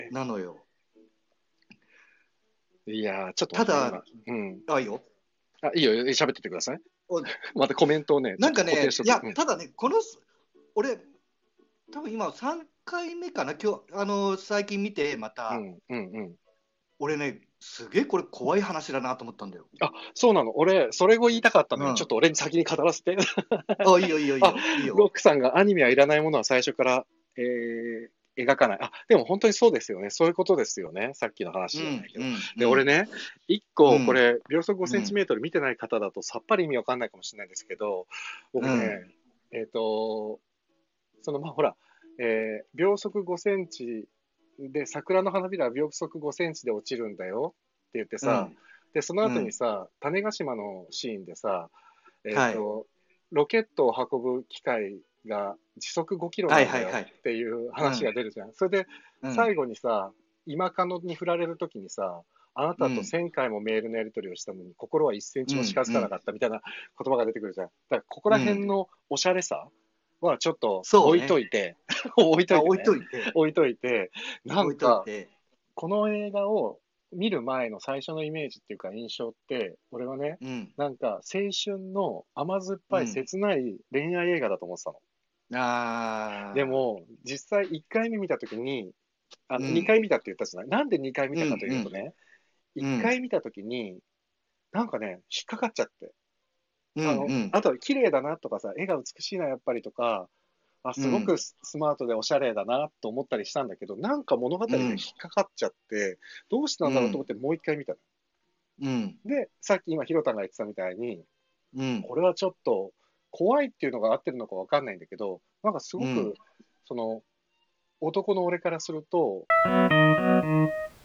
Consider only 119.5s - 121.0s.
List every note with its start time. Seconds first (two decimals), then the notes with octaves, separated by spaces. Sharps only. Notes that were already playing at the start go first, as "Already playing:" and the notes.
Already playing: E5
119.65 F#3 B3
119.90 D#3 D#5
120.18 F#3 B3
120.43 D#3